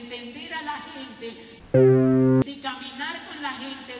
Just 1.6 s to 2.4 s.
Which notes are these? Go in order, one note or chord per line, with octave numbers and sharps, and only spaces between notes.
C3